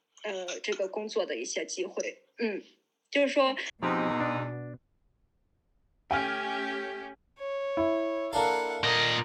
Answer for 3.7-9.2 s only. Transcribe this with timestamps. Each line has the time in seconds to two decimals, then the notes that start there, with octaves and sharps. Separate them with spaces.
3.83 E2 G#2 B2 F3 C4 D#4 G4
4.20 D4
6.11 A3 C#4 G4 G5 G#5 F6
7.38 C#5
7.77 E4
8.33 A#3 D4 A4 F5 F#5
8.84 A#2 A#4 D#5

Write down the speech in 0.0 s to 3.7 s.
呃这个工作的一些机会，嗯，就是说